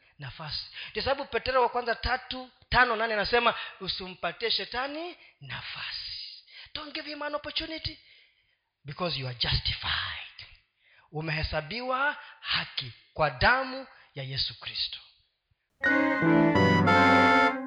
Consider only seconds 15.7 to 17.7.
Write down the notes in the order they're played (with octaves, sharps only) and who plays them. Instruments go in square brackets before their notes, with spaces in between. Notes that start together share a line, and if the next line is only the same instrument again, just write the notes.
[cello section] C#4 D#4 C5 [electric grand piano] F#6 A#6
[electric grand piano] E3 E4 [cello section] A3 D4
[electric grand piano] G2 F#3 [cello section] B2 E3 B3 [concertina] B5
[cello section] C4 C#4 C5 [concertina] A4 F5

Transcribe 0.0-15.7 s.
Nafasi. Ndio sababu petero wa kwanza tatu tano nane anasema usimpatie shetani nafasi. Don't give him an opportunity. Because you are justified. Umehesabiwa haki kwa damu ya yesu kristo.